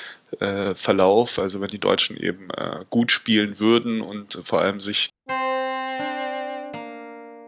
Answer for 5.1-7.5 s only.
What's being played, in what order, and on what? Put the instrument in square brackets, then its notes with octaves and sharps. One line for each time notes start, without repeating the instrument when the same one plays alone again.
[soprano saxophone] C4 [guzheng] C5
[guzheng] D4
A#3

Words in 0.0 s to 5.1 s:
äh, Verlauf, also wenn die Deutschen eben äh, gut spielen würden und vor allem sich